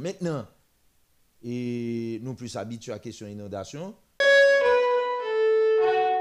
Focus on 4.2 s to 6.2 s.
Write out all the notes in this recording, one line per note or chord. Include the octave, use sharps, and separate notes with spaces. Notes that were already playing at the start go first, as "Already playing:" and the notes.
Already playing: C#5
B4
B4
A4
F#4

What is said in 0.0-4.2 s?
Maintenant, et nous plus habitués à la question inondation.